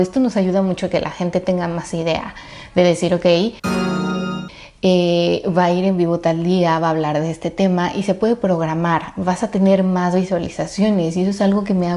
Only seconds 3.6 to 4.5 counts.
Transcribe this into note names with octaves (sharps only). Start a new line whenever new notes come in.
D#2 A2 F#3 D#6 F6